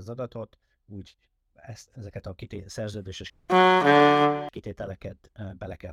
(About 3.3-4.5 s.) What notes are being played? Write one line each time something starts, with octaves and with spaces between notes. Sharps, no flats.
F#3
D3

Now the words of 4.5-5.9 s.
kitételeket bele kell